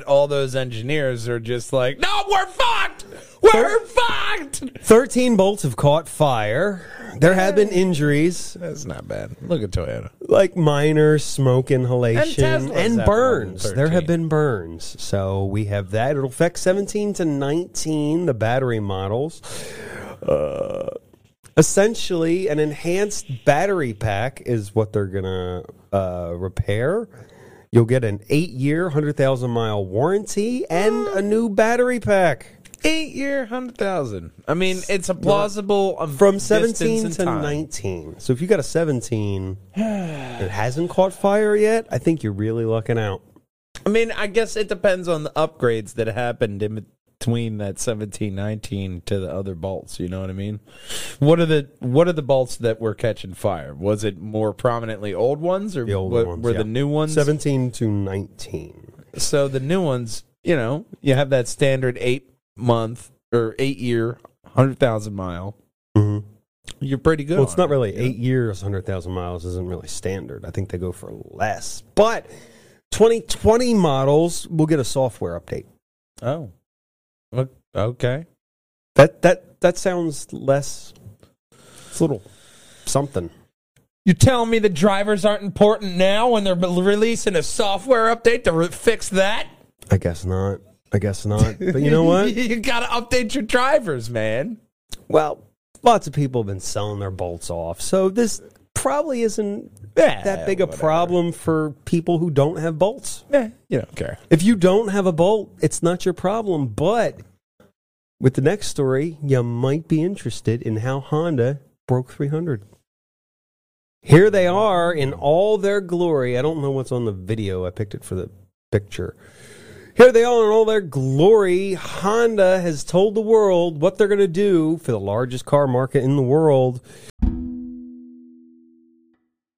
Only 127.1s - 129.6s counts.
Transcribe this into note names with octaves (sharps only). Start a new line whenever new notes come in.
B3 E4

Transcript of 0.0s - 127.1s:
all those engineers are just like, no, we're fucked. We're fucked. 13 bolts have caught fire. There have been injuries, That's not bad. Look at Toyota. like minor smoke inhalation And and, Teslas have more than burns. There 13. have been burns. So we have that. It'll affect 17 to 19, the battery models. Uh, essentially, an enhanced battery pack is what they're going to uh, repair. You'll get an eight year, 100,000 mile warranty and a new battery pack. Eight year, hundred thousand. I mean, it's a plausible um, From 17 to time. 19. So if you got a 17 that hasn't caught fire yet, I think you're really lucking out. I mean, I guess it depends on the upgrades that happened in between that 17, 19 to the other bolts. You know what I mean? What are the what are the bolts that were catching fire? Was it more prominently old ones, or The old what, ones, were yeah. the new ones? 17 to 19. So the new ones, you know, you have that standard eight month or eight year, hundred thousand mile. Mhm. You're pretty good. Well, it's not really eight years, 100,000 miles isn't really standard. I think they go for less. But 2020 models will get a software update. Oh, okay. That that that sounds less. It's a little something. You telling me the drivers aren't important now when they're releasing a software update to re- fix that? I guess not. I guess not. But you know what? you got to update your drivers, man. Well, lots of people have been selling their bolts off, so this probably isn't Yeah, that big a problem for people who don't have bolts. Eh, you don't care. If you don't have a bolt, it's not your problem. But with the next story, you might be interested in how Honda broke 300. Here they are in all their glory. I don't know what's on the video. I picked it for the picture. Here they are in all their glory. Honda has told the world what they're going to do for the largest car market in the world.